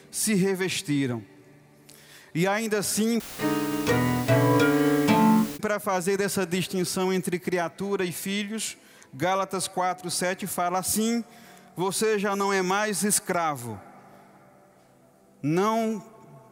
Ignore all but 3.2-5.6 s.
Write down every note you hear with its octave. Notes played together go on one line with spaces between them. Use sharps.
D3 G#3 D#4
E2 B2 B3 A#4
E2 B2 D3 C#4 E5
A#4
F3 A3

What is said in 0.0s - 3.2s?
se revestiram. E ainda assim,